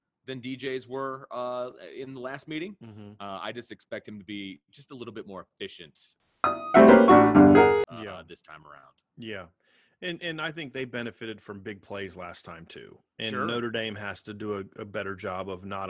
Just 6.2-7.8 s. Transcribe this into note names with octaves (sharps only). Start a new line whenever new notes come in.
D#6
G3 A3 C4 F#4 E5 F#5
A#3 C#4 G4 B4 C5
A1 A3 D4 F#4 C#6
E2 G2 D3
G#4 A#4 F#5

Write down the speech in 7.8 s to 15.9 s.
uh, Yeah. this time around. Yeah. And and I think they benefited from big plays last time too. And Sure. Notre Dame has to do a, a better job of not